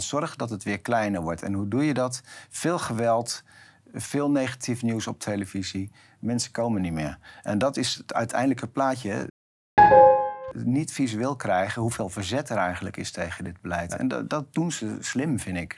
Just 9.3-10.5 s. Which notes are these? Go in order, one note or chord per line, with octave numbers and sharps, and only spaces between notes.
G#5
C5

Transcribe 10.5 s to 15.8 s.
Niet visueel krijgen hoeveel verzet er eigenlijk is tegen dit beleid. En dat, dat, doen ze slim, vind ik.